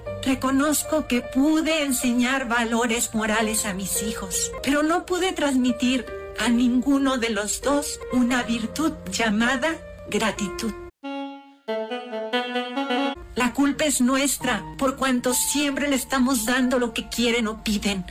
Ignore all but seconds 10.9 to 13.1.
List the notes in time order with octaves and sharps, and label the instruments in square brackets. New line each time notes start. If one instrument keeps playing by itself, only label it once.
[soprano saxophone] C#4
A3
B3
A3
B3
B3
C#4
B3
C#4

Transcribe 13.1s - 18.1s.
La culpa es nuestra por cuanto siempre le estamos dando lo que quieren o piden,